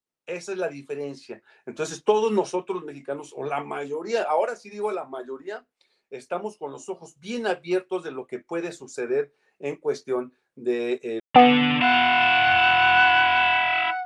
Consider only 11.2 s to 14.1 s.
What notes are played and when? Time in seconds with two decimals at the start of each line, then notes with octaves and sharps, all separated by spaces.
11.36 B3 D4 F#5
11.81 E4 F5 F#5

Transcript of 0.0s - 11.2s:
Esa es la diferencia. Entonces, todos nosotros mexicanos, o la mayoría, ahora sí digo la mayoría, estamos con los ojos bien abiertos de lo que puede suceder en cuestión de eh,